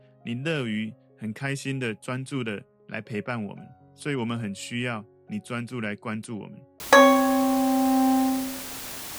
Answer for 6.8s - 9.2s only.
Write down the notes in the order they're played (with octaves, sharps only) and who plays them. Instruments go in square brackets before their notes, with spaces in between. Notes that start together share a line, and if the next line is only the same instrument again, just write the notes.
[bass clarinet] C4 [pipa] C#5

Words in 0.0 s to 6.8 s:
你乐于很开心的、专注的来陪伴我们。所以我们很需要你专注来关注我们。